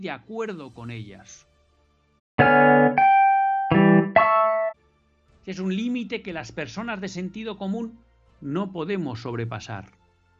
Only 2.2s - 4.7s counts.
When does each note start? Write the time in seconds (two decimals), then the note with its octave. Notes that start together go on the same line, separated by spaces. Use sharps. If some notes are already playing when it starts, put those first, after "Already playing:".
2.39 D3 B3 C#5 G#5 F6
2.98 G5
3.72 E3 G3
4.16 E5 A5 C#6 E6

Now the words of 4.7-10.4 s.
es un límite que las personas de sentido común no podemos sobrepasar.